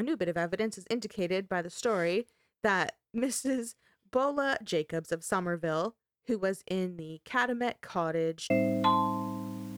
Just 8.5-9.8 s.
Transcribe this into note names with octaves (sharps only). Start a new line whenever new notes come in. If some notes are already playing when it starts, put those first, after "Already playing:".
Already playing: A2 G3 C4 D#4 C5 E5
A5 C6